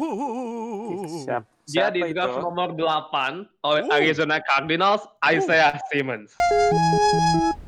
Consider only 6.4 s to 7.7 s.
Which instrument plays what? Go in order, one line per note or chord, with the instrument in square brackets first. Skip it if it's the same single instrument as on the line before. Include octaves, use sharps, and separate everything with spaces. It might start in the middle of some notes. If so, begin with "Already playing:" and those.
Already playing: [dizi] F5
[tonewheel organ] G#4
[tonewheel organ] E3 [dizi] G#5
[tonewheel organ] G#4
E3
E4